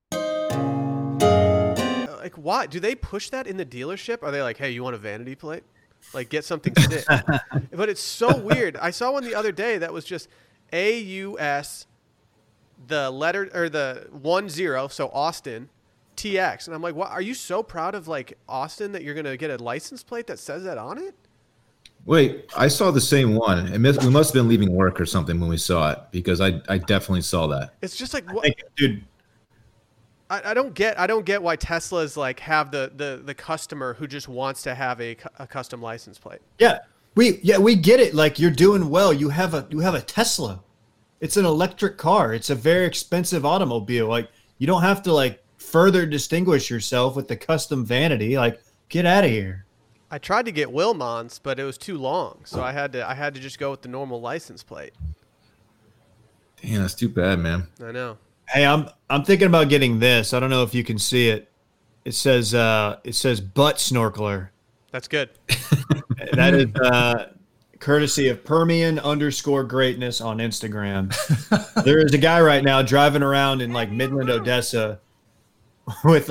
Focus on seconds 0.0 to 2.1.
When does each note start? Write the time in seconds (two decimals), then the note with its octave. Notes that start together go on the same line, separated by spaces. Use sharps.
0.12 D#4 C5
0.50 A#2 C#3
1.20 F#2 A2 G#4 D#5 F5 F#5
1.76 B3 C4 G4 A4 D5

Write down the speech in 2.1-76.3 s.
like why do they push that in the dealership? Are they like, "Hey, you want a vanity plate?" Like get something stick. but it's so weird. I saw one the other day that was just A U S the letter or the 1 0, so Austin TX. And I'm like, "What are you so proud of like Austin that you're going to get a license plate that says that on it?" Wait, I saw the same one. It must, we must have been leaving work or something when we saw it because I I definitely saw that. It's just like what Like, dude, I, I don't get I don't get why Teslas like have the, the, the customer who just wants to have a, a custom license plate. Yeah. We yeah, we get it. Like you're doing well. You have a you have a Tesla. It's an electric car. It's a very expensive automobile. Like you don't have to like further distinguish yourself with the custom vanity. Like get out of here. I tried to get Wilmons, but it was too long, so I had to I had to just go with the normal license plate. Damn, that's too bad, man. I know. Hey, I'm I'm thinking about getting this. I don't know if you can see it. It says uh it says butt snorkeler. That's good. That is uh courtesy of Permian underscore greatness on Instagram. there is a guy right now driving around in like Midland, Odessa with